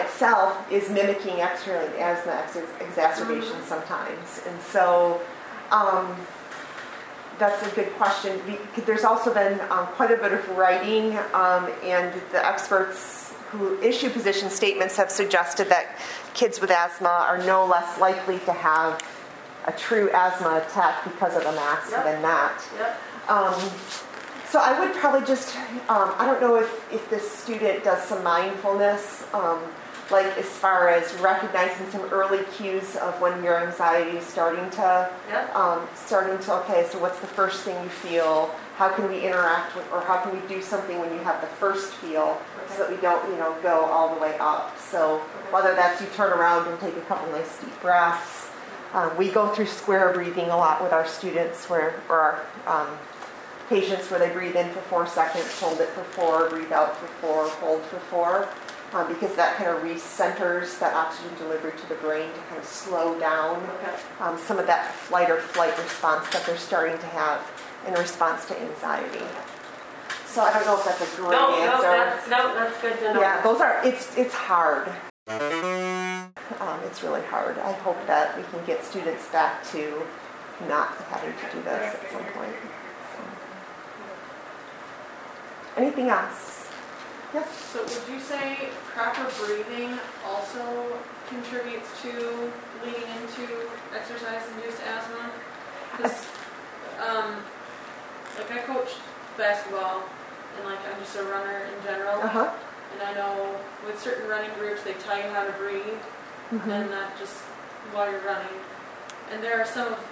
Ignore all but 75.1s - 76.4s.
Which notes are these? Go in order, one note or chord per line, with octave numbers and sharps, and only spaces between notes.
A2
D3
E3
F#3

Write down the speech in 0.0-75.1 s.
itself is mimicking external asthma ex- exacerbation sometimes, and so um, that's a good question. We- There's also been um, quite a bit of writing, um, and the experts who issue position statements have suggested that kids with asthma are no less likely to have a true asthma attack because of a mask Yep. than not. Yep. So I would probably just, um, I don't know if, if this student does some mindfulness, um, like as far as recognizing some early cues of when your anxiety is starting to, Yep. um, starting to, okay, so what's the first thing you feel? How can we interact with, or how can we do something when you have the first feel so that we don't, you know, go all the way up? So whether that's you turn around and take a couple nice deep breaths. Um, we go through square breathing a lot with our students where, or our um, patients where they breathe in for four seconds, hold it for four, breathe out for four, hold for four, uh, because that kind of recenters that oxygen delivery to the brain to kind of slow down Okay. um, some of that flight or flight response that they're starting to have in response to anxiety. So I don't know if that's a great No, no, that's, no, that's good to know. Yeah, those are, it's, it's hard.